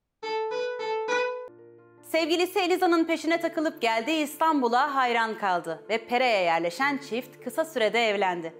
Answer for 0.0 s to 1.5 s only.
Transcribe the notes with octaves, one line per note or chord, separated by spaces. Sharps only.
A4
B4
A4
B4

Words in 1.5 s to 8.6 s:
Sevgilisi Eliza'nın peşine takılıp geldiği İstanbul'a hayran kaldı ve Pere'ye yerleşen çift kısa sürede evlendi.